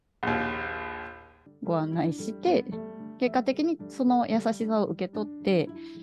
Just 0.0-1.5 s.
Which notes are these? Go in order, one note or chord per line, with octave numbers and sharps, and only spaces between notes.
A#1 D#2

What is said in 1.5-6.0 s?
ご案内して、結果的にその優しさを受け取って、